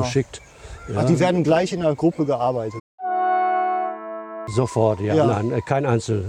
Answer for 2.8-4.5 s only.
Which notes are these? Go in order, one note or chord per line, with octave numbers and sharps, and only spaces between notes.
A3 E4 F#4 F#5